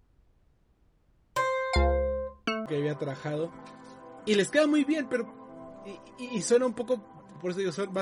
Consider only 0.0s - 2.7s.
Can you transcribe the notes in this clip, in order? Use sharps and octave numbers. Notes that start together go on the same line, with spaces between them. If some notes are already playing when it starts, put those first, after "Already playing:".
C5
C#2 F5
A3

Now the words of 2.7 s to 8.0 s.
que había trabajado. Y les queda muy bien, pero... Y, y suena un poco por eso digo, va